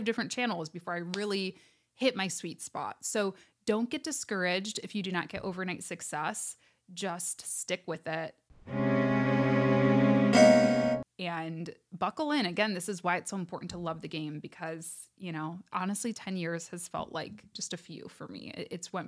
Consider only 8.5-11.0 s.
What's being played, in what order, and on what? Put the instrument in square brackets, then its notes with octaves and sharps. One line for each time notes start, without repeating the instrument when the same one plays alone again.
[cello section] C3 G#3 C#4
[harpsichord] A#3 B3 D#4